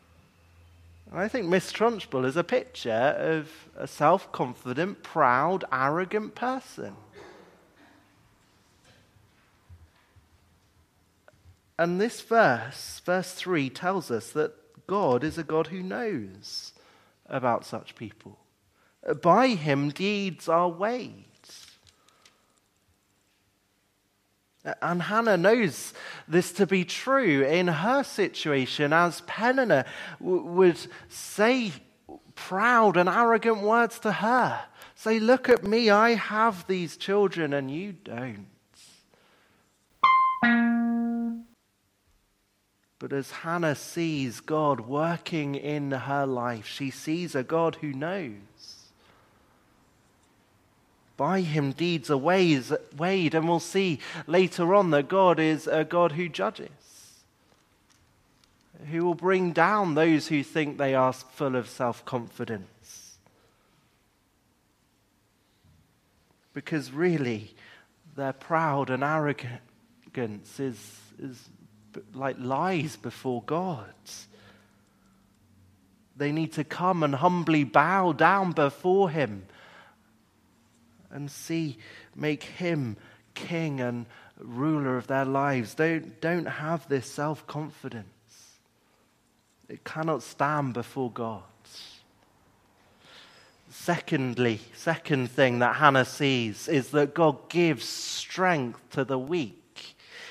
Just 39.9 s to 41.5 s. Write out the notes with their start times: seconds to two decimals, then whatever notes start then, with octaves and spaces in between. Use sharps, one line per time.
40.03 C6
40.43 A#3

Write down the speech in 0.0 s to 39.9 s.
I think Miss Trunchbull is a picture of a self confident, proud, arrogant person. And this verse, verse 3, tells us that God is a God who knows about such people. By him, deeds are weighed. And Hannah knows this to be true in her situation, as Peninnah w- would say proud and arrogant words to her. Say, Look at me, I have these children, and you don't.